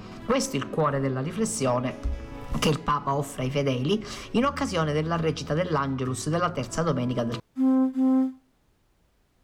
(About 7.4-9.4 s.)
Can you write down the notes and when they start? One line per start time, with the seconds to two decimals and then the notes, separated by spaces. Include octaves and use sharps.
7.57 C4
7.95 C4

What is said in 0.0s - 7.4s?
Questo è il cuore della riflessione che il Papa offre ai fedeli in occasione della recita dell'Angelus della terza domenica del